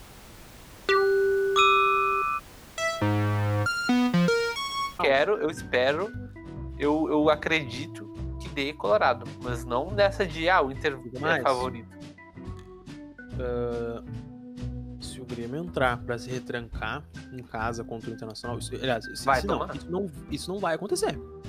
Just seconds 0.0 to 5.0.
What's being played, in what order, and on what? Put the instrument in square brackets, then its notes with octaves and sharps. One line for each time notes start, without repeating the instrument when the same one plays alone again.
[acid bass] G4 [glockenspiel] F#6
[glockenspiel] D6 E6 D#7
[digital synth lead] E5
G#2
F6
B3
F3
A#4
C#6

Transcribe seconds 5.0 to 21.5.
quero, eu espero, eu, eu acredito de Colorado, mas não nessa de ah, o Inter é favorito. Ah, se o Grêmio entrar pra se retrancar em casa contra o Internacional, isso, aliás, se, Vai se não, isso não, isso não vai acontecer.